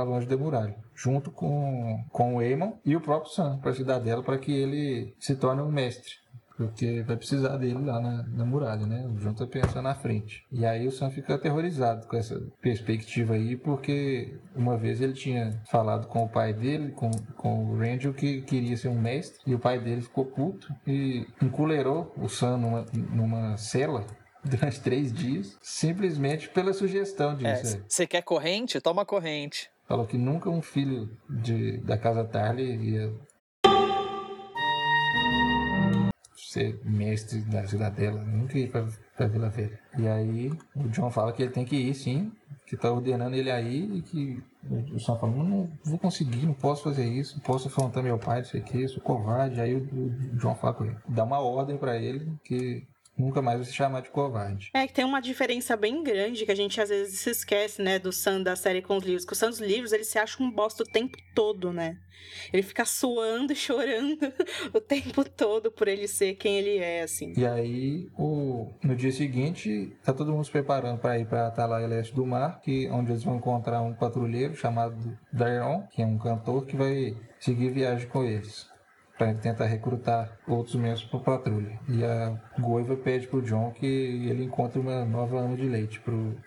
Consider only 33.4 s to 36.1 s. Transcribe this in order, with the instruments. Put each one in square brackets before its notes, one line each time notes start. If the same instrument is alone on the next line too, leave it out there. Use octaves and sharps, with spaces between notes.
[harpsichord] G4
[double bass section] D3 [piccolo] A#5
[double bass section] C#2 D#3 B3
A#2 E3 G3